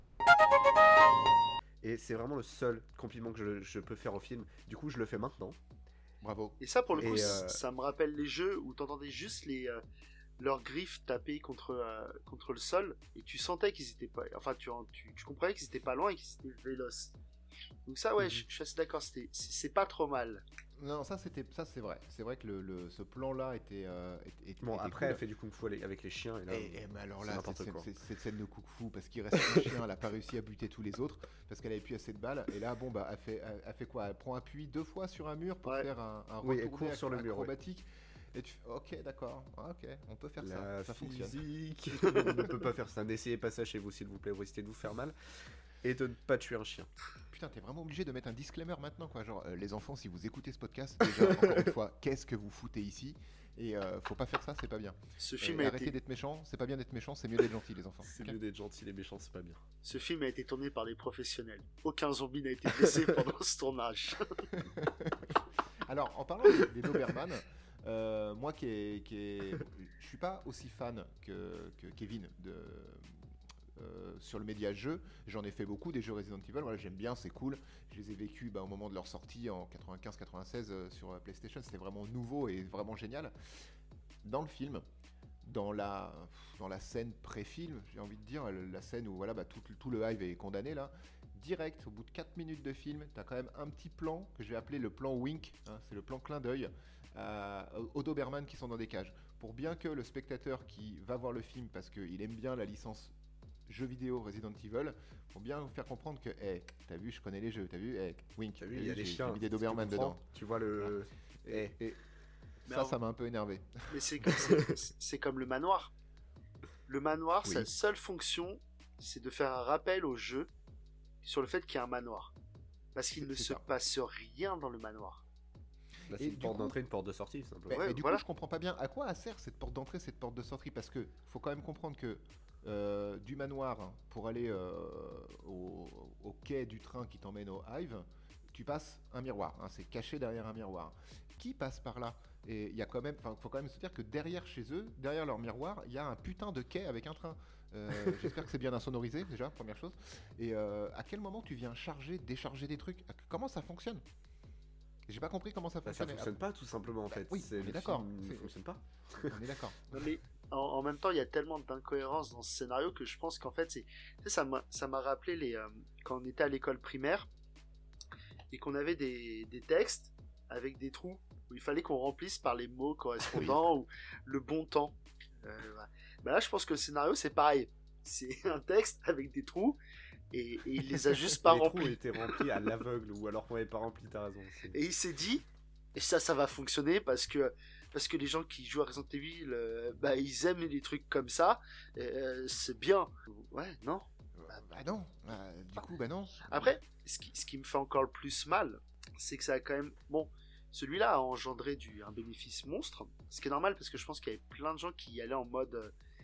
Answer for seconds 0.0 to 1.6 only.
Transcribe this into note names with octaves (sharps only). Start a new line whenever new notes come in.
A#5
F5 G#5
D#5 A#5
C#5 C6
C#5 A#5
D#5 G#5
A#5
C6
A#5